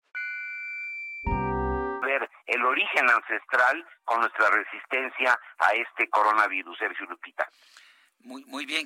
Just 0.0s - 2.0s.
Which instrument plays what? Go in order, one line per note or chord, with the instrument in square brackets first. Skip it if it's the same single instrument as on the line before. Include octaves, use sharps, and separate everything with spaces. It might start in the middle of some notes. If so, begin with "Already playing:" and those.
[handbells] F#6 C7 [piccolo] D7
[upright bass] C2 F4 [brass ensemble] B3 C#4 G4 [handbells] A#5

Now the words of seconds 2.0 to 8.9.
ver el origen ancestral con nuestra resistencia a este coronavirus, Sergio Lupita. Muy, muy bien,